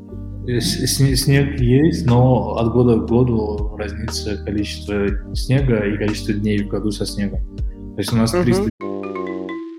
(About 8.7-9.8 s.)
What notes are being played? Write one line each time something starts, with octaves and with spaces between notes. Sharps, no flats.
G2 F4
F#4
F#2 F4
E4
E4